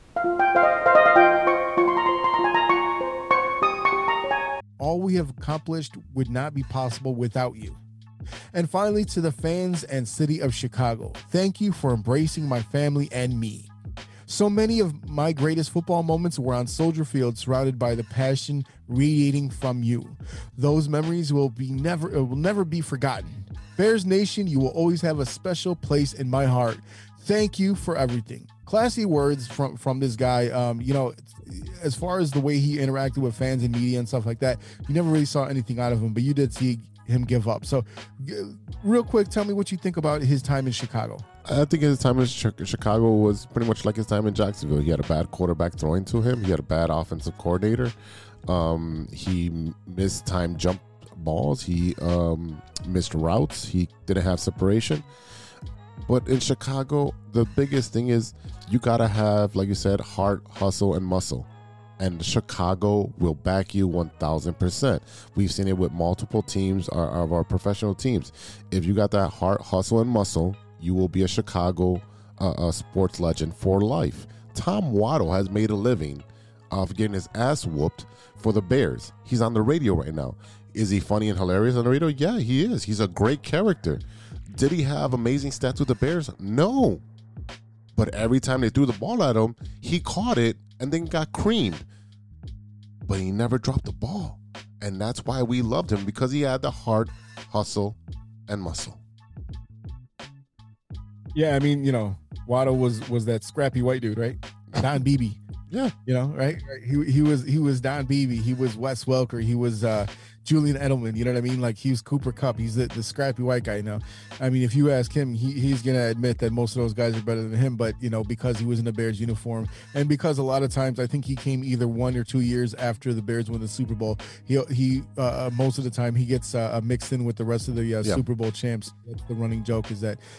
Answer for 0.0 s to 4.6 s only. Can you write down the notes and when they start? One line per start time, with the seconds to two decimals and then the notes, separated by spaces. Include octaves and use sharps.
0.16 F5
0.24 F4
0.39 G5
0.55 C5 F5
0.63 D#5
0.86 C5 F5
0.95 D#5
1.06 F5
1.16 F4 G5
1.47 C5 C#6
1.77 F4 C#6
1.88 C6
1.97 A#5
2.06 C6
2.09 C5
2.24 C6
2.34 A#5
2.39 F4
2.44 G#5
2.54 A#5
2.69 F4 C#6
3.01 C5
3.31 C5 C#6
3.62 G4 D#6
3.85 C#6
3.92 G4
4.08 A#5
4.24 C#5
4.31 G#5